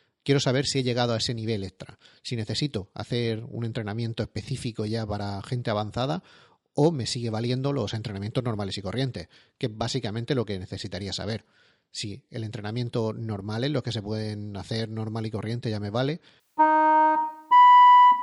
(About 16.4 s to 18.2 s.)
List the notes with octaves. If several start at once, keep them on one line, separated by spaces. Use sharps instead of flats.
D#4
B5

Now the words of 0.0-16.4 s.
quiero saber si he llegado a ese nivel extra, si necesito hacer un entrenamiento específico ya para gente avanzada o me sigue valiendo los entrenamientos normales y corrientes, que es básicamente lo que necesitaría saber. Si el entrenamiento normal es lo que se pueden hacer normal y corriente ya me vale,